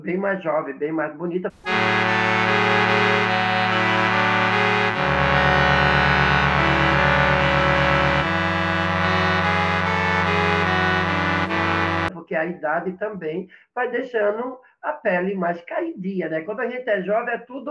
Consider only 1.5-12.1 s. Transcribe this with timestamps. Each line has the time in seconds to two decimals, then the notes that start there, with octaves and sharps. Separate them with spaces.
1.66 A2 F#3 G#4
2.07 A4
2.47 G#4
2.88 G#4
3.29 F#4
3.70 E4
4.11 D4
4.51 G#4
4.93 D2 C#3 F#3
5.34 F#4
6.57 E4
6.97 D4
7.38 E4
8.21 F#2 E3
9.03 F#4
9.43 G#4
9.85 A4
10.26 G#4
10.65 F#4
11.07 D4
11.48 F#2 E3 A3